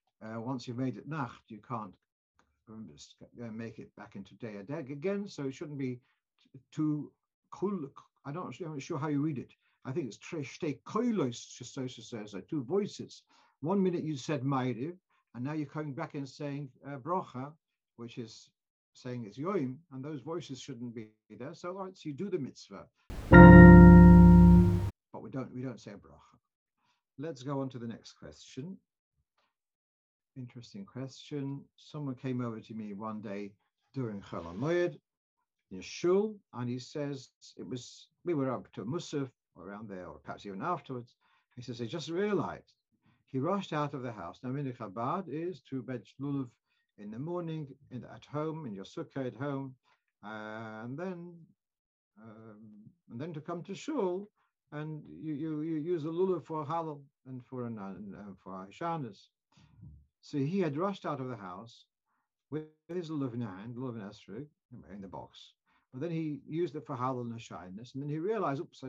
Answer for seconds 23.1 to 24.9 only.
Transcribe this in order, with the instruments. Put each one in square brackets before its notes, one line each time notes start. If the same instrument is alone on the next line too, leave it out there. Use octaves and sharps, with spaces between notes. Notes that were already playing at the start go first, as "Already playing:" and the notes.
[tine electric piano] C2 G2 F3 A#5 F6 A#6